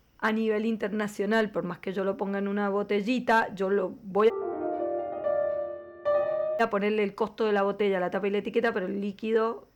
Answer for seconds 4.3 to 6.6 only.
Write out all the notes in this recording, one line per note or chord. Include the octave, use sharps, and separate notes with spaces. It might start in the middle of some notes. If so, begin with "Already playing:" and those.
Already playing: G4 A4 A#4
F4
D#4
F4
D5
F5
D#5
D5
D5
D#5